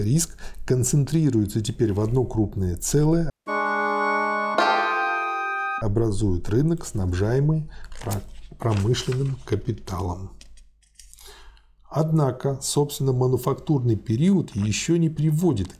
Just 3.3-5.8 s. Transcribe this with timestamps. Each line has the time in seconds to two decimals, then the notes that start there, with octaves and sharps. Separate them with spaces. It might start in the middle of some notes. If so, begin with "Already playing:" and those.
3.47 G#3 D4 C#6
4.58 F4 G4 A4 G5 D#6